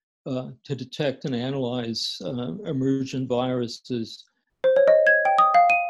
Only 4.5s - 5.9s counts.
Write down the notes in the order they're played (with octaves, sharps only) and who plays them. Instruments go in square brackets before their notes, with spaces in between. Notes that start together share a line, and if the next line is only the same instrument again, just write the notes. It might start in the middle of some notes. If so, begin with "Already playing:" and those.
[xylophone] C5
C#5
D#5
G#6
G5
D#6
F5
D#7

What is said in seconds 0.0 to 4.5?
uh, to detect and analyze uh, emergent viruses